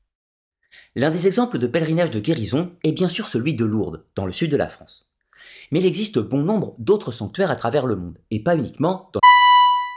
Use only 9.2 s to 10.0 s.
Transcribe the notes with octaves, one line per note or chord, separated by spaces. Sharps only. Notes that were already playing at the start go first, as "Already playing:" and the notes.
B5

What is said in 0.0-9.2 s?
L'un des exemples de pèlerinage de guérison est bien sûr celui de Lourdes, dans le sud de la France. Mais il existe bon nombre d'autres sanctuaires à travers le monde, et pas uniquement dans